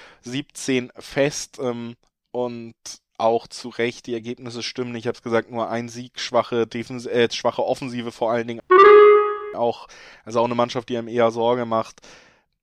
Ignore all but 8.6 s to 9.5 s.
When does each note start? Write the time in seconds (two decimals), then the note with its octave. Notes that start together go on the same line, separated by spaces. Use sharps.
8.71 F#4
8.78 G4
8.84 G#4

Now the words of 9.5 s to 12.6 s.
auch. Also auch eine Mannschaft, die einem eher Sorge macht.